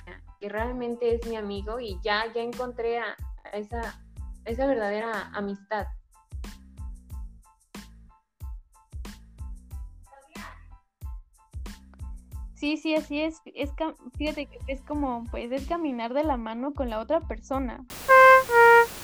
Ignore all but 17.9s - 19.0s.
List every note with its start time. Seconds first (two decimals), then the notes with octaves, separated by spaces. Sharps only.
18.10 C5
18.52 A#4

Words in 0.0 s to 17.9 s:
que realmente es mi amigo y ya, ya encontré a, esa, esa verdadera amistad. Sí, sí, así es. es fíjate que es como, pues, es caminar de la mano con la otra persona.